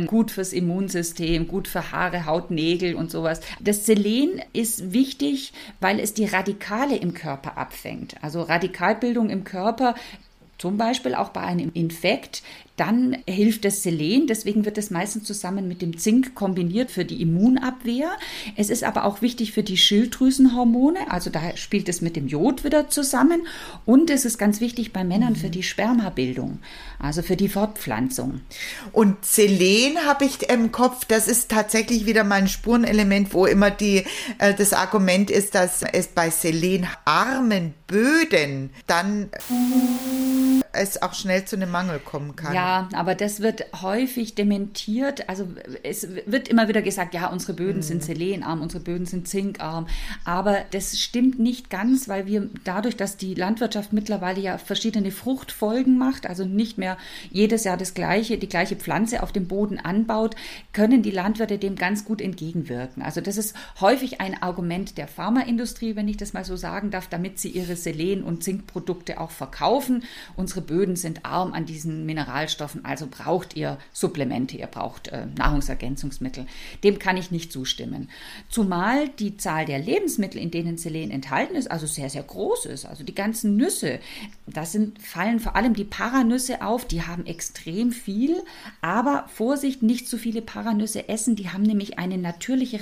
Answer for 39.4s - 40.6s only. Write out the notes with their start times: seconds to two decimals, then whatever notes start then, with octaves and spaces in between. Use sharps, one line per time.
39.49 B3
39.71 C4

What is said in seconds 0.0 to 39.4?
ja. gut fürs Immunsystem, gut für Haare, Haut, Nägel und sowas. Das Selen ist wichtig, weil es die Radikale im Körper abfängt. Also Radikalbildung im Körper zum Beispiel auch bei einem Infekt, Dann hilft das Selen, deswegen wird es meistens zusammen mit dem Zink kombiniert für die Immunabwehr. Es ist aber auch wichtig für die Schilddrüsenhormone, also da spielt es mit dem Jod wieder zusammen. Und es ist ganz wichtig bei Männern für die Spermabildung, also für die Fortpflanzung. Und Selen habe ich im Kopf, das ist tatsächlich wieder mal ein Spurenelement, wo immer die, äh, das Argument ist, dass es bei selenarmen Böden dann